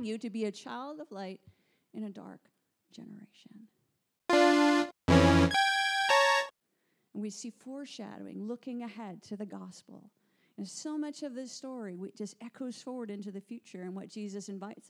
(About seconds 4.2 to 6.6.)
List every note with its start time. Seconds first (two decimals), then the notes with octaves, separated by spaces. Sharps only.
4.30 D4 F4
5.08 F2 E3 C#4
5.51 G5 G#6
6.09 C#5 A5 A#5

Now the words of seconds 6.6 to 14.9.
And we see foreshadowing, looking ahead to the gospel. And so much of this story just echoes forward into the future and what Jesus invites